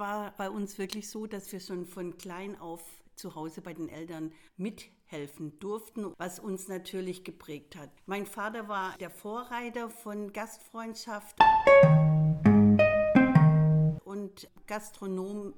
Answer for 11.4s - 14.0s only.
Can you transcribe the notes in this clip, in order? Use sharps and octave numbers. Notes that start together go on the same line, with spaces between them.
A5
C#5
D#3
G#2
D#5
C4
D#3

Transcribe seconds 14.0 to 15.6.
und Gastronom